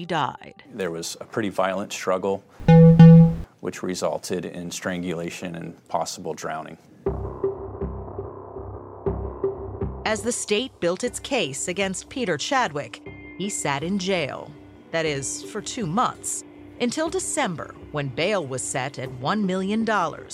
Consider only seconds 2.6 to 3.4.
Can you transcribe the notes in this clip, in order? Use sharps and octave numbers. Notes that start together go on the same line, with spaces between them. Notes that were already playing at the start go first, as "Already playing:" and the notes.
E3
E3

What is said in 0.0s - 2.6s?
died. There was a pretty violent struggle,